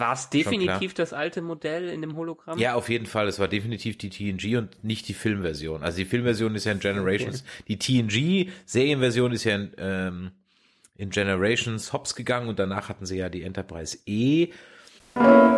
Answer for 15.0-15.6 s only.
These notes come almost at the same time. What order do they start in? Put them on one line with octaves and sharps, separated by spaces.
B3 A#3 C#4 E4